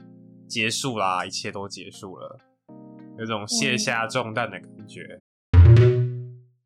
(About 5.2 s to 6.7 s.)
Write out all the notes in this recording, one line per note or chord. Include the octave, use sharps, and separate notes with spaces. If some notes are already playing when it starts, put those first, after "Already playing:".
F2
A#2
B2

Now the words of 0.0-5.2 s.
结束啦，一切都结束了，有种卸下重担的感觉。